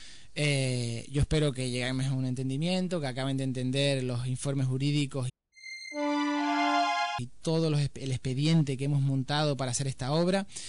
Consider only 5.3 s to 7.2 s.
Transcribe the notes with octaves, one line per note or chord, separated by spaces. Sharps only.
C7
D4 B5 D6
F5 G#5 C6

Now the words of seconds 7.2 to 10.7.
y todo el expediente que hemos montado para hacer esta obra.